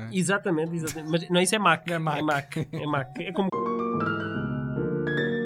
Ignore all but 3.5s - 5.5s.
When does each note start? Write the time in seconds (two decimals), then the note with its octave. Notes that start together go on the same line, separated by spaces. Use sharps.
3.52 A#2 F#3 A#3 C6
3.66 C#6
3.79 D6
3.94 G#2 E3 A3
4.00 E6
4.06 F6
4.20 F#6
4.34 C#2 B2 G#3
4.76 D2 D3 F3 A#3
5.07 G#6
5.17 A#2 F#3 A#3 A6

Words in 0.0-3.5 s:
é? Exatamente, exatamente. Mas não, isso é Mac. É Mac. É Mac. É, Mac. é como